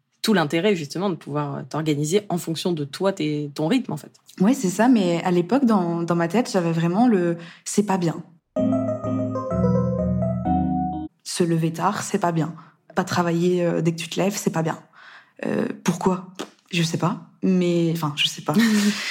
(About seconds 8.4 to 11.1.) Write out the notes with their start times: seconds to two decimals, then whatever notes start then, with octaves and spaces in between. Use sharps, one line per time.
8.56 A2 G3 C4 D#5
8.72 E5
8.88 D#5
9.04 A2 G3 C4 D#5
9.19 D#5
9.35 C5
9.51 E2 B2 F#3 E5
9.63 B4
9.75 C5
9.98 E2 B2 F#3 D#5
10.22 E5
10.45 E2 D#3 F#3 C4 D#4 F#5
10.93 D#4